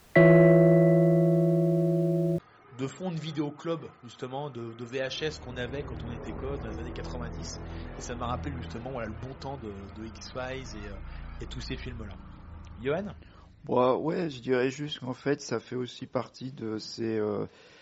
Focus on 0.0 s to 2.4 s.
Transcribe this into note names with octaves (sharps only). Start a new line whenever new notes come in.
E3 F4 C#5 E5 B6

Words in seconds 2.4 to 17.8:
de fond de vidéoclub justement de, VHS qu'on avait quand on était gosse dans les années 90 et ça m'a rappelé justement voilà le bon temps de, X-Files et, euh, et tous ces films là Johan? Bon, ouais, je dirais juste qu'en fait, ça fait aussi partie de ces euh,